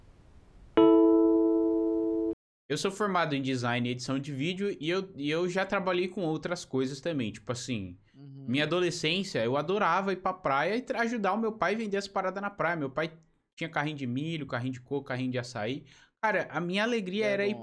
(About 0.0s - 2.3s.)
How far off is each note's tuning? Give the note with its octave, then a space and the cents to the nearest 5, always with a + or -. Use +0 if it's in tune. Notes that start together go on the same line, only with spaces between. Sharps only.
E4 +0 A4 +0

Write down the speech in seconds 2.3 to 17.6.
eu sou formado em design e edição de vídeo e eu, e eu já trabalhei com outras coisas também, tipo assim, Uhum. minha adolescência, eu adorava ir pra praia e ajudar o meu pai a vender as paradas na praia. Meu pai tinha carrinho de milho, carrinho de coco, carrinho de açaí. Cara, a minha alegria É era ir bom.